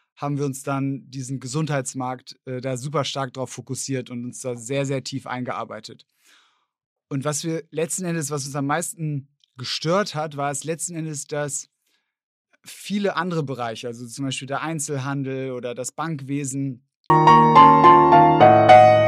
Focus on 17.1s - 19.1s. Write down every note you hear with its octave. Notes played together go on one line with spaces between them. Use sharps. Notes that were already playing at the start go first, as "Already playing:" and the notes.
Already playing: D#3 F4 A#5 C#6
A#3 A#5 C#6
C#4 A5 C6
F4 A5 C6
D#3 F5 A5
A2 D#5 F#5
A2 D#5 F#5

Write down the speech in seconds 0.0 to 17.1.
haben wir uns dann diesen Gesundheitsmarkt äh, da super stark drauf fokussiert und uns da sehr, sehr tief eingearbeitet. Und was wir letzten Endes, was uns am meisten gestört hat, war es letzten Endes, dass viele andere Bereiche, also zum Beispiel der Einzelhandel oder das Bankwesen,